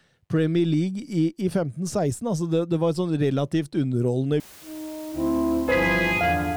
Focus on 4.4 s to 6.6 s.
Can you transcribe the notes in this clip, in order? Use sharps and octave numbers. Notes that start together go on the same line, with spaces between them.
D#4
D2 C4 E4
G1 E3 F3 G#4 B4 C5 B6
E2 D3 F5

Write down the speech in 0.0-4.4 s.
Premier League i, i 15-16. Altså det, det var sånn relativt underholdende.